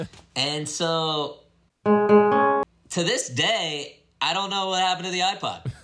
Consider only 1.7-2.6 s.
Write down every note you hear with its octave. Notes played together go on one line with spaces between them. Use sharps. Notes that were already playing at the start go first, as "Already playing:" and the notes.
G#3
G#3
C#4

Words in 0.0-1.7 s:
And so